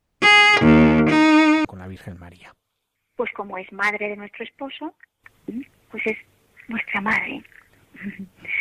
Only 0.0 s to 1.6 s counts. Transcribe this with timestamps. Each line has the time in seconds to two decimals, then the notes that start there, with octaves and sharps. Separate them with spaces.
0.22 G#4
0.61 D#2
1.10 D#4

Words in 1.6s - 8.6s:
con la Virgen María? Pues como es madre de nuestro esposo, pues es nuestra madre.